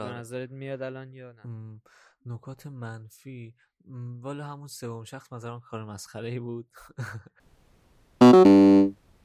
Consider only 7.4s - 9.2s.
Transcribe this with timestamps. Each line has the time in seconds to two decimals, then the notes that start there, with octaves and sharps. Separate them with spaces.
8.21 B2
8.33 F#3
8.45 G2